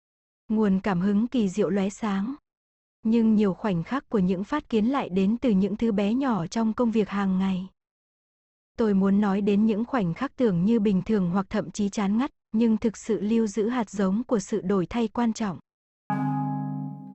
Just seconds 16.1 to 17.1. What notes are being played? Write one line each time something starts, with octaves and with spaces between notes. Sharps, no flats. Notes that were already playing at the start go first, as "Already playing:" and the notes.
Already playing: D3 G3 G#3 C4